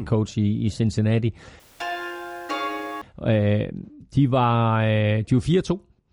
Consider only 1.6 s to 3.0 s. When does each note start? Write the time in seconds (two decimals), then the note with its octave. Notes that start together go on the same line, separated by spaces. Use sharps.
1.80 F4 C5 F5 G#5
2.49 D#4 G#4 C#5 F5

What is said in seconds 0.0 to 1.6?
coach i, i Cincinnati.